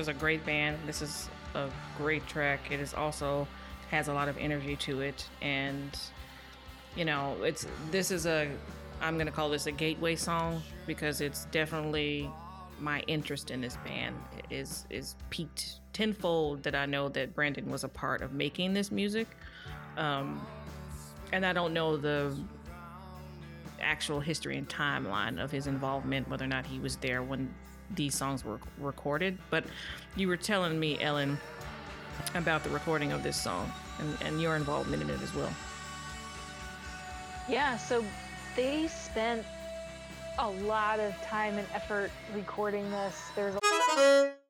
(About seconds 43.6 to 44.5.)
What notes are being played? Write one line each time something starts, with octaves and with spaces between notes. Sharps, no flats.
G#4
E4
B4
D#4
C#4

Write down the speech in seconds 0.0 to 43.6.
is a great band. This is a great track. It is also has a lot of energy to it, and you know, it's this is a I'm gonna call this a gateway song because it's definitely my interest in this band is is peaked tenfold that I know that Brandon was a part of making this music, um, and I don't know the actual history and timeline of his involvement, whether or not he was there when these songs were recorded. But you were telling me, Ellen, about the recording of this song and, and your involvement in it as well. Yeah, so they spent a lot of time and effort recording this. There's a